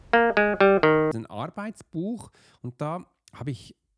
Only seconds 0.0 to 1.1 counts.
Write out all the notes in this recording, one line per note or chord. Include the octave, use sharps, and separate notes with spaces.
A#3
G#3
G3
D#3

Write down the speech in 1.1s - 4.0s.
Es ist ein Arbeitsbuch und da habe ich